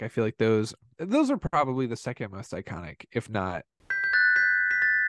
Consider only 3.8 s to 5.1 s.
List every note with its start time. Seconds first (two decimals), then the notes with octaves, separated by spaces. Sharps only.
3.90 G6 B6
4.04 G6
4.13 F#6 A6
4.36 G6 B6
4.71 B6
4.82 A6